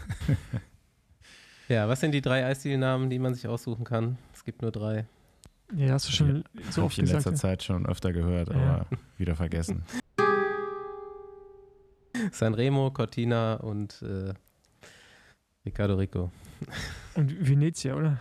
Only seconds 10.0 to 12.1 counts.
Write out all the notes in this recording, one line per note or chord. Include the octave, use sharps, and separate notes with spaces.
G4 G#4